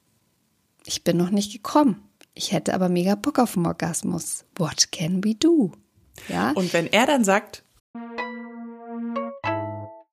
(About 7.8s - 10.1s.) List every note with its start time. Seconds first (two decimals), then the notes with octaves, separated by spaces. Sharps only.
7.95 A#3
8.18 B4 B5
9.16 C#5
9.44 G#2 E4 A4 B5